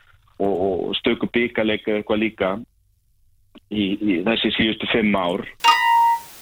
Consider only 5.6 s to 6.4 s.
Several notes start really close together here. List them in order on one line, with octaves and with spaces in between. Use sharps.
A#5 D#6 B5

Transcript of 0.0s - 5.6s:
og, og stöku byggarleika eitthvað líka í, í þessi síðustu fimm ár.